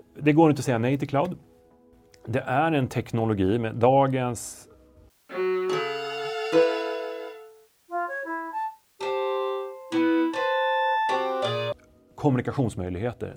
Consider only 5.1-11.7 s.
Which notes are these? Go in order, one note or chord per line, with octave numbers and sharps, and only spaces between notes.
F#3
C#3 G#4 A4 F5 F#5
E4 B4
F4
C#5
E4
A5
G4 C5 A5
B3 E4
B4 C5 A5
C4 F#4 G4
A#2 G#4 D5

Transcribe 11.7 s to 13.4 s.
kommunikationsmöjligheter.